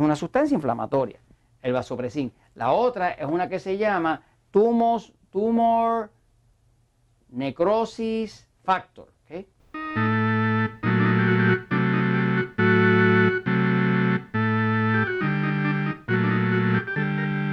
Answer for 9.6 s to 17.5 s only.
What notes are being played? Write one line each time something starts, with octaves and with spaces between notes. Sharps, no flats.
D#4
A2 A3
A#2 F#3 A3 D#4
D4
D#4
G4
F#4
G4
F#4
C3 F#3 A3 D4
D#4
G4
F#4
A2 F#3 A3 F#4
C3 F#3 A3
A2 A3
G4
F#4
D3 G3 D#4
D#4
D4
D#4
A#2 F#3 A3 F#4
D4
D#4
F#4
G4
G4
D3 G3 A4
A#4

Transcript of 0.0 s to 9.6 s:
una sustancia inflamatoria, el vasopresin. La otra es una que se llama tumos, tumor necrosis factor.